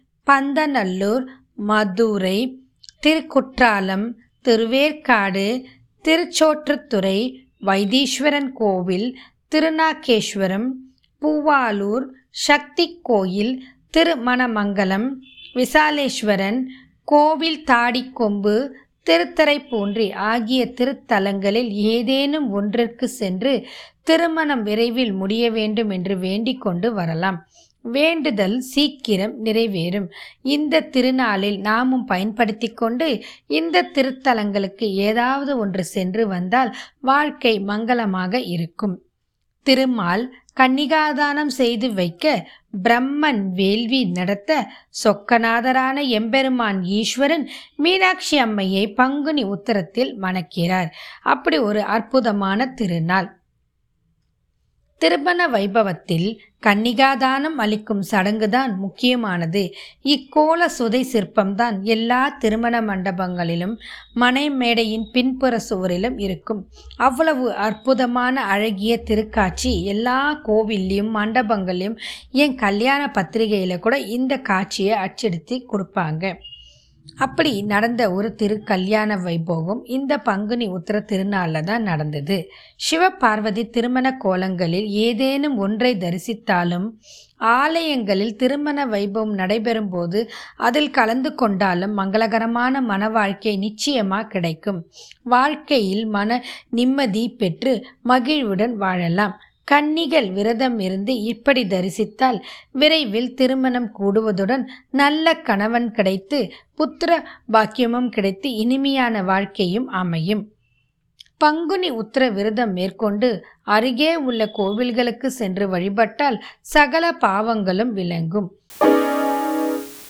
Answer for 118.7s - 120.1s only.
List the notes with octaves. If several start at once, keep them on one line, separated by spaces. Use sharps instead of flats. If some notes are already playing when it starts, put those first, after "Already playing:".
B3 C#4 D#4 G#4 D5